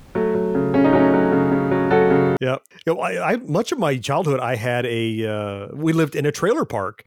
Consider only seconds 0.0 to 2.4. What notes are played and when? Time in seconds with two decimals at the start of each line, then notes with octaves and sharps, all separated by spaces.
0.15 F#3 A3
0.35 F#3
0.55 C#3
0.74 C#3 C#4
0.84 D#4
0.93 F#3 A3 C#4
1.14 F#3
1.32 C#3
1.52 C#3
1.71 F#3
1.91 F#3 F#4 A4
2.10 C#3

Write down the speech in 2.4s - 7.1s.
Yeah, you know, I, I much of my childhood, I had a. Uh, we lived in a trailer park.